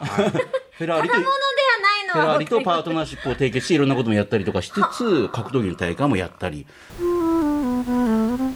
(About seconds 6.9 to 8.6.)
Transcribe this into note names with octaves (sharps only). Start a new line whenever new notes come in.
F4
E4
D4
B3
B3
A3
B3
C4